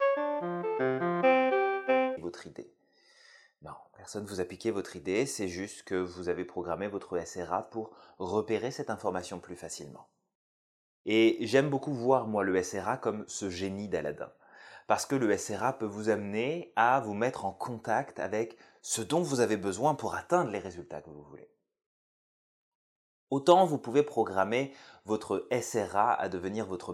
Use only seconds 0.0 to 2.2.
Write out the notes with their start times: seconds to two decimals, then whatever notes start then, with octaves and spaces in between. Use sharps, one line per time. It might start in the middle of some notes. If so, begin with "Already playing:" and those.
0.01 C#5
0.17 D4
0.41 F3
0.63 A4
0.79 C3
1.00 F3
1.23 C4
1.51 G4
1.88 C4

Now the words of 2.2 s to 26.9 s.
votre idée. Non, personne ne vous a piqué votre idée, c'est juste que vous avez programmé votre SRA pour repérer cette information plus facilement. Et j'aime beaucoup voir moi le SRA comme ce génie d'Aladin. Parce que le SRA peut vous amener à vous mettre en contact avec ce dont vous avez besoin pour atteindre les résultats que vous voulez. Autant vous pouvez programmer votre SRA à devenir votre